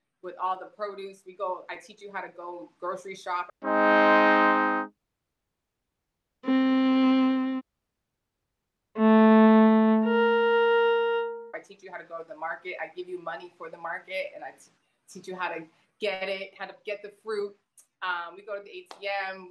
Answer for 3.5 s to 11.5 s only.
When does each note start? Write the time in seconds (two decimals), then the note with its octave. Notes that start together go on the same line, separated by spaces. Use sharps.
3.63 G#3 C4 D#4
6.46 C4
8.98 A3
10.06 A#4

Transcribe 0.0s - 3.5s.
with all the produce. We go, I teach you how to go grocery shop.